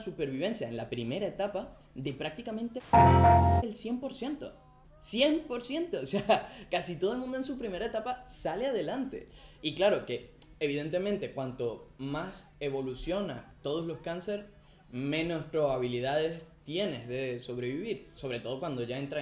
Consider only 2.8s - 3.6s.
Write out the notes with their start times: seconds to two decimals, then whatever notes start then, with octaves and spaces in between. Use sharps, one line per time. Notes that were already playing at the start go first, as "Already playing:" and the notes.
2.93 F2 C3 G3 F5 A#5
3.24 F5 A#5